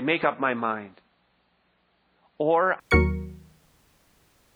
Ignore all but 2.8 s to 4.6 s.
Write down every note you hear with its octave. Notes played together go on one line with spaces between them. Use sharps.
D#2 F#3 A#4 C#6 C#7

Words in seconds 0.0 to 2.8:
make up my mind. Or